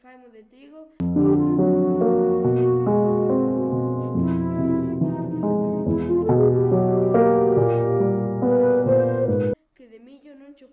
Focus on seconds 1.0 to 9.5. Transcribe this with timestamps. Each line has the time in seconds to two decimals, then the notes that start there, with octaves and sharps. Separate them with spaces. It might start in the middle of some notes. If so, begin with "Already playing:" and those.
Already playing: F2
1.15 D3 G4
1.37 F4
1.58 F#3 F#4
2.01 A#3
2.44 B2
2.86 G#3
3.29 C4
3.72 B2
4.15 F2 E4
4.58 C3
5.01 E3 D#4
5.24 D4
5.28 D#4
5.43 G#3
5.57 D#4
5.86 E2 E4
6.07 F4
6.23 A4
6.29 B2
6.37 G#4
6.50 G4
6.71 F#3
7.14 A#3
7.57 A#2
8.00 G3
8.42 B3 B4
8.85 A#2 C5
9.28 G#2 B4